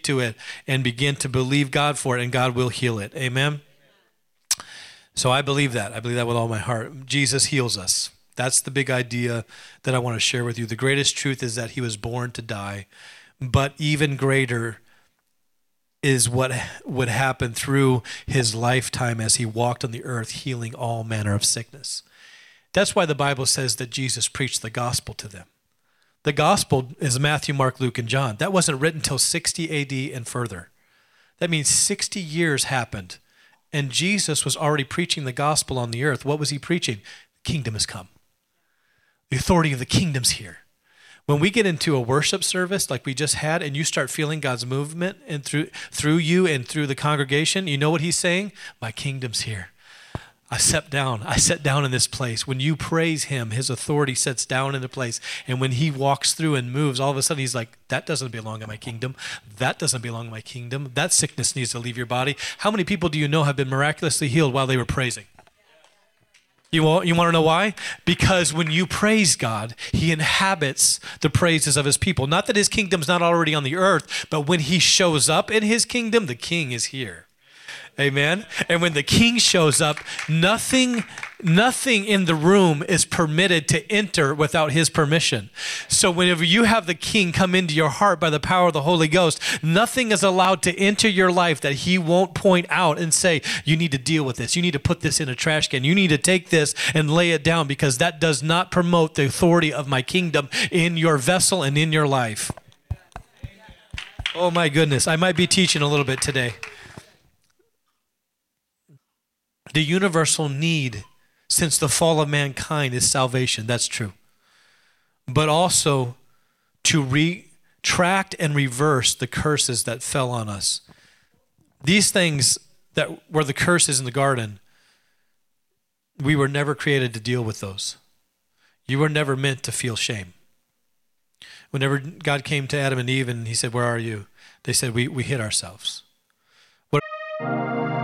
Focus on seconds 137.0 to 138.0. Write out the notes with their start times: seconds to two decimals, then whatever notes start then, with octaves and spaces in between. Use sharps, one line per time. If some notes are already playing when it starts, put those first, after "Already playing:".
Already playing: D#5
137.39 C3 D#3 A#3 F5